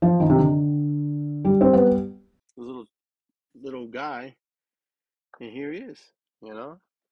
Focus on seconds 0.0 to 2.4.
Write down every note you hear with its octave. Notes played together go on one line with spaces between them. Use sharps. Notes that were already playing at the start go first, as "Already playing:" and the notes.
F3
D#3
C3
D3
G3
C4
B3